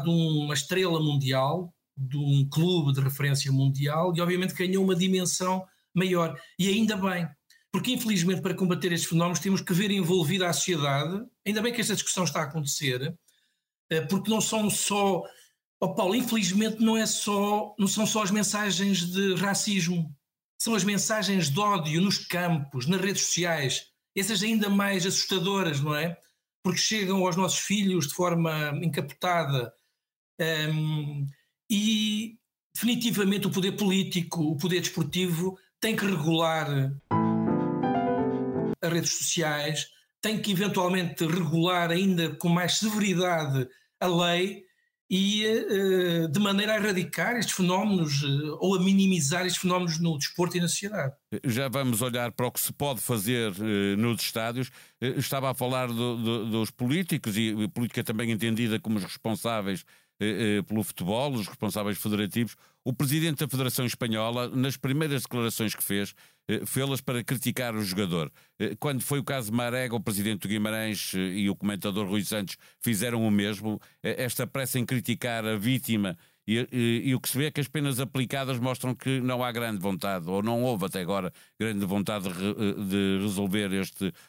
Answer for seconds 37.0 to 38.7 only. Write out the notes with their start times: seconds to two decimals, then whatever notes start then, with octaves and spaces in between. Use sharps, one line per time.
37.11 A2 E3 A3 B5
37.47 D3 F3 B3
37.82 C3 G3 B3 G5
37.94 F5
38.07 B4
38.18 C3 G3 B3 A4
38.54 C3 E3 A3